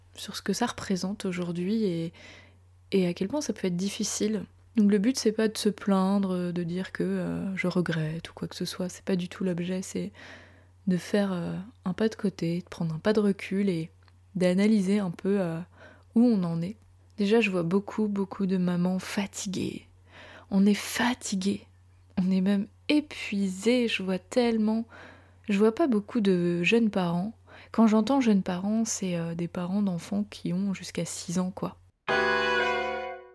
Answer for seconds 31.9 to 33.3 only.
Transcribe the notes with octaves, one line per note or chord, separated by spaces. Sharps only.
D2 F#4 G4 B4 G#5 C6 D#6
C5 F5 F#5